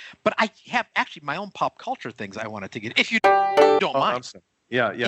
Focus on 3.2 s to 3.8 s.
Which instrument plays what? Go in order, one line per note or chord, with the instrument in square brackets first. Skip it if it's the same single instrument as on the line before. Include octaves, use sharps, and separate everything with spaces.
[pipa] G3 [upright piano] G4
[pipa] D4 G4 [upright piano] A4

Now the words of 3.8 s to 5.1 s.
don't oh, mind. Yeah, yeah.